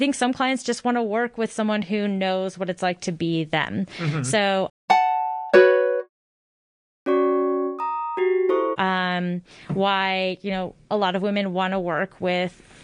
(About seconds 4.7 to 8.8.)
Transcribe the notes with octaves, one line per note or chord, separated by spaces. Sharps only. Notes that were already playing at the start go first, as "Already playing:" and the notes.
F#5 A5
F#4 B4 C#5
C#4 F#4 D5 C#6
A#5 D#6
F#4 G4
E4 A4 C5 C#6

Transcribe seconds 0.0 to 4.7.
think some clients just want to work with someone who knows what it's like to be them. So,